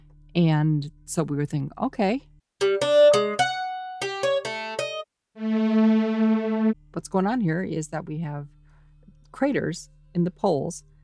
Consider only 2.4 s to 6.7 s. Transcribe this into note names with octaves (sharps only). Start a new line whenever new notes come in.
G3
D4
G#3
F#5
G4
C#5
A3
D#5
A3